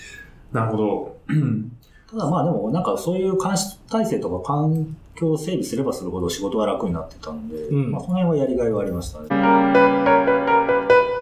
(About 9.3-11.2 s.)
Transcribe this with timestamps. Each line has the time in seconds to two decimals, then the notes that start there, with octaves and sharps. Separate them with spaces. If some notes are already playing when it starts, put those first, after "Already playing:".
Already playing: C#3 G3 A#3
9.43 A#4
9.75 B4
10.06 A#4 C#5
10.27 B4
10.47 A#4
10.69 B4
10.90 B4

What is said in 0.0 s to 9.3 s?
なるほど。ただまあでもなんかそういう監視体制とか環境を整備すればするほど仕事は楽になってたので、うんまあその辺はやりがいはありましたね。